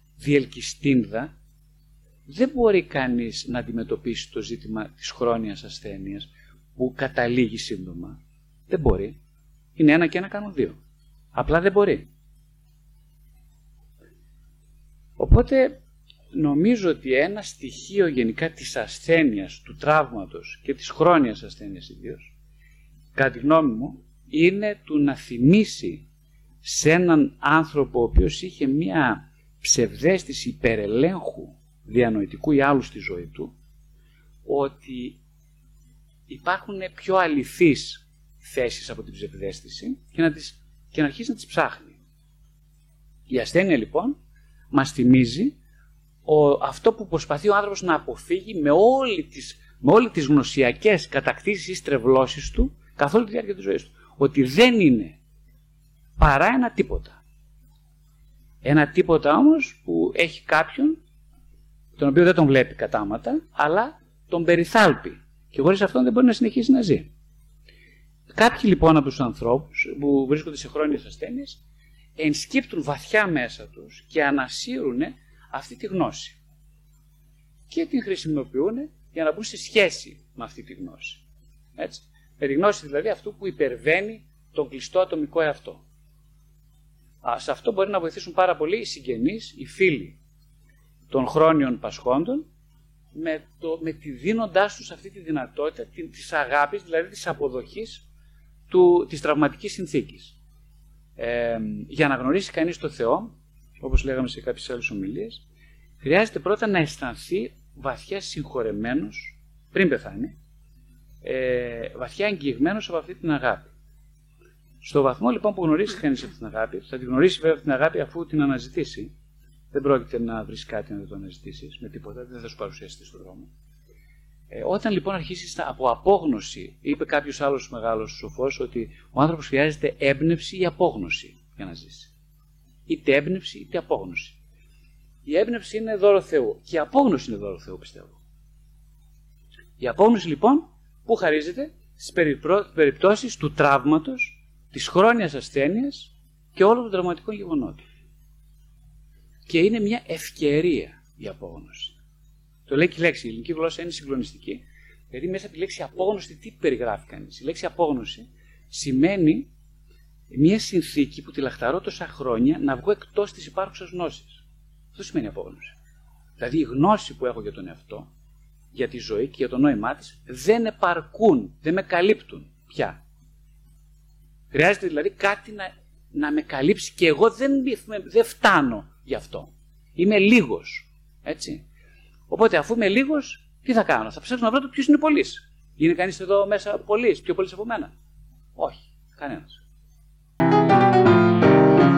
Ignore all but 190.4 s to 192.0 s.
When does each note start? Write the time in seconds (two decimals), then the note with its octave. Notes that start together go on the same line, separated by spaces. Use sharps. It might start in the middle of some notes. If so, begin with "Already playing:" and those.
Already playing: C3 E3
190.51 G#4
190.69 B2 G3 G4
190.81 G4
190.93 F#4
191.05 A2 F3 F4
191.42 C3 D#3 G3
191.77 C#3 F3